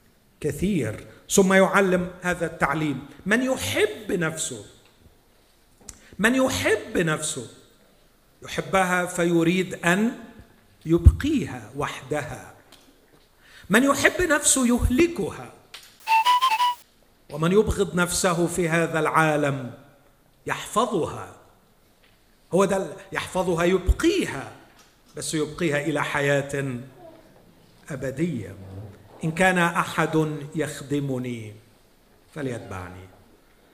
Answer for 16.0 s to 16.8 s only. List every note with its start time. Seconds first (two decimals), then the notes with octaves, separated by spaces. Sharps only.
16.08 A5
16.25 B5
16.41 C6
16.50 A5
16.58 B5